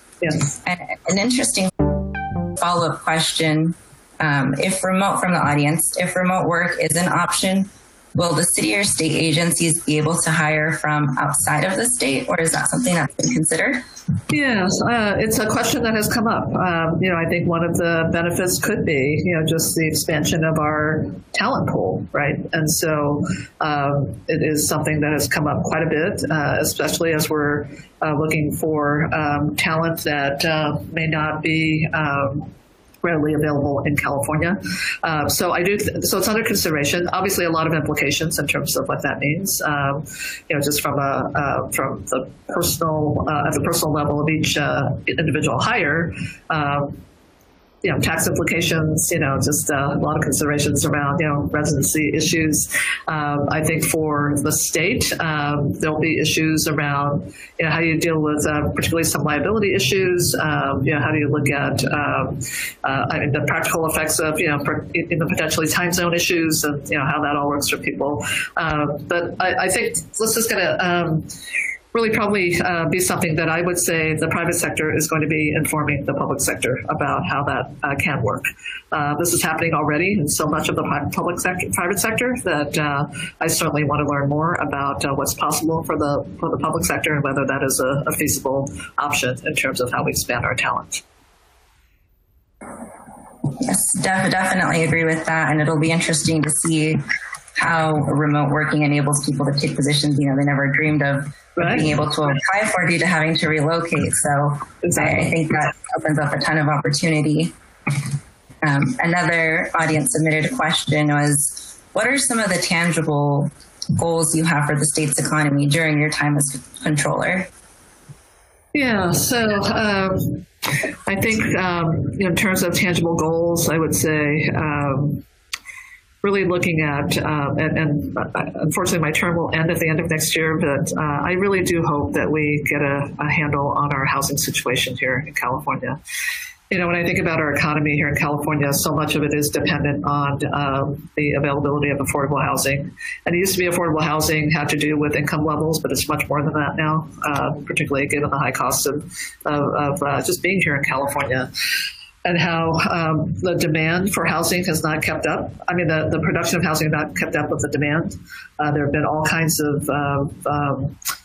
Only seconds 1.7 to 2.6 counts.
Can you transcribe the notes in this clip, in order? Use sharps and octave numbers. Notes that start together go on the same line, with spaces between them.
D2 D3 G3 D4
G5
G1 F3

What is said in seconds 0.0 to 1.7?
Yes. And an interesting